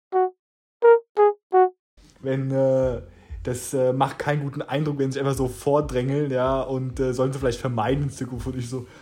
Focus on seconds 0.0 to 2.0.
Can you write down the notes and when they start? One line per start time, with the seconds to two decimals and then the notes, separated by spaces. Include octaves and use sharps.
0.14 F#4
0.83 A#4
1.18 G#4
1.53 F#4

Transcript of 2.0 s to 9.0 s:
wenn äh, das äh, macht keinen guten Eindruck, wenn sie einfach so vordrängeln, ja, und äh, sollen sie vielleicht vermeiden in Zukunft. Und ich so,